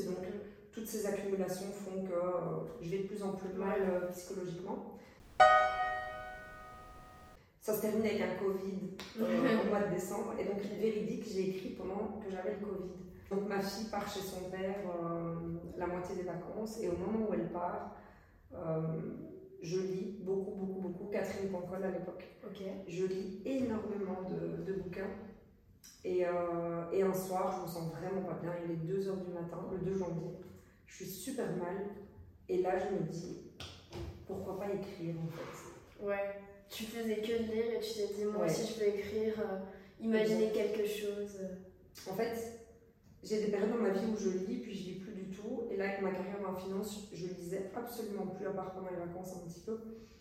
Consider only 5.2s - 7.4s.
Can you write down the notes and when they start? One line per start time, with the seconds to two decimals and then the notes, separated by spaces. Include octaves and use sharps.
5.40 D#5 F#5